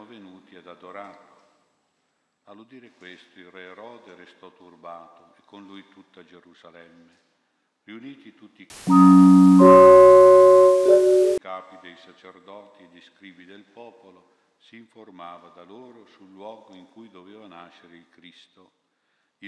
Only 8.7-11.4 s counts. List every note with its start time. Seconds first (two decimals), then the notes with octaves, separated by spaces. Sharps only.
8.87 F#3 C#4 A#5 D#6
9.59 F#4 C#5 C6
10.86 F#4 G#4 D5